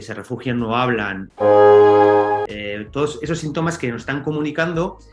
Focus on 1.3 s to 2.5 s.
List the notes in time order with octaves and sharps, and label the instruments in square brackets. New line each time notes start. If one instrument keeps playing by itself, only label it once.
[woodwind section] G#2 [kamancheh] G#4 G#5